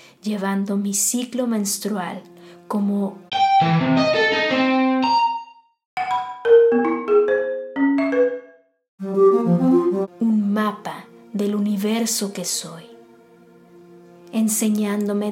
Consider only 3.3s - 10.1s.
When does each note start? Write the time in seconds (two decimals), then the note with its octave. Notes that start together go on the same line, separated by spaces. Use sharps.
3.33 G5
3.62 E3
3.81 C3
3.97 D#5
4.15 A4
4.33 D#4
4.51 C4
5.04 A#5
5.97 F#5
6.11 B5
6.45 A#4
6.72 B3
6.85 E4
7.08 G#4
7.28 C5
7.76 C#4
7.98 E5
8.12 B4
9.00 G3
9.15 G4
9.32 A#3
9.45 F3
9.59 C4
9.72 F4
9.91 G3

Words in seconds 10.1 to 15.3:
un mapa del universo que soy, enseñándome